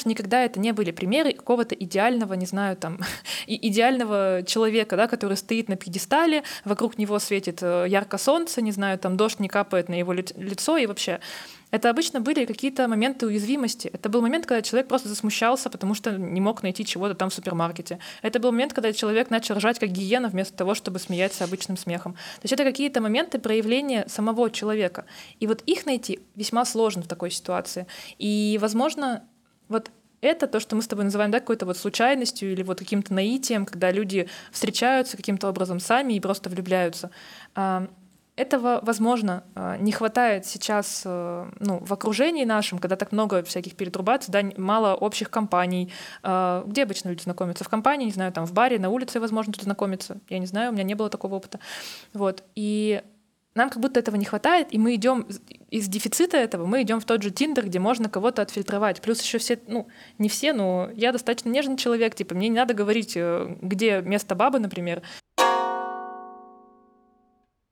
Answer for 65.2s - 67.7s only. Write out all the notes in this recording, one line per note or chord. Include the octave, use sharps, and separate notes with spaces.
G#3 A#3 C4 F#4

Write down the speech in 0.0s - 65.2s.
никогда это не были примеры какого-то идеального, не знаю, там, идеального человека, да, который стоит на пьедестале, вокруг него светит э, ярко солнце, не знаю, там дождь не капает на его лицо, и вообще это обычно были какие-то моменты уязвимости. Это был момент, когда человек просто засмущался, потому что не мог найти чего-то там в супермаркете. Это был момент, когда человек начал ржать как гиена вместо того, чтобы смеяться обычным смехом. То есть это какие-то моменты проявления самого человека. И вот их найти весьма сложно в такой ситуации. И, возможно, вот это то, что мы с тобой называем да, какой-то вот случайностью или вот каким-то наитием, когда люди встречаются каким-то образом сами и просто влюбляются. Этого, возможно, э, не хватает сейчас э, ну, в окружении нашем, когда так много всяких перетрубаций, да, мало общих компаний. Э, где обычно люди знакомятся? В компании, не знаю, там в баре, на улице, возможно, тут знакомиться. Я не знаю, у меня не было такого опыта. Вот. И нам как будто этого не хватает, и мы идем из дефицита этого, мы идем в тот же Тиндер, где можно кого-то отфильтровать. Плюс еще все, ну, не все, но я достаточно нежный человек, типа, мне не надо говорить, э, где место бабы, например.